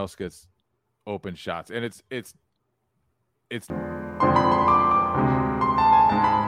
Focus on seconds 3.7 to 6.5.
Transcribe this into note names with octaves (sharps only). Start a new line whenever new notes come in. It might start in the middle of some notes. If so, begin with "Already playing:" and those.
Already playing: E2 D3 F3 G#3
F2 D3 F3 G#3 C6
B5
C6
D6
D6
D2 C3 G#3
C6
A5
G#5
G#2 G#3 A5
B5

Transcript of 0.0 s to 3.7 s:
else gets open shots, and it's it's it's